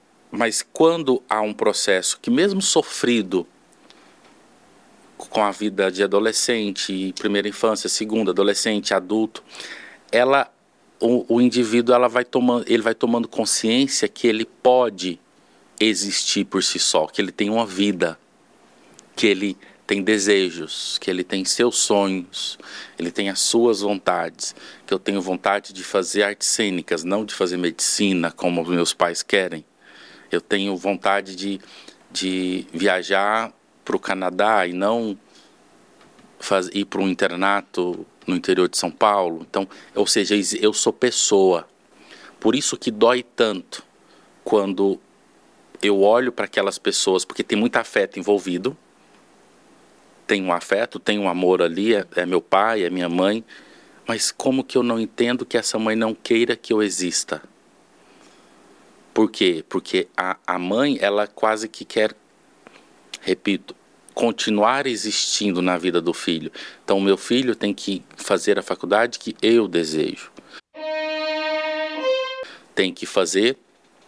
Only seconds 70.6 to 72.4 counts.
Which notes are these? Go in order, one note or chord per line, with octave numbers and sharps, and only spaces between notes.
D#4
C5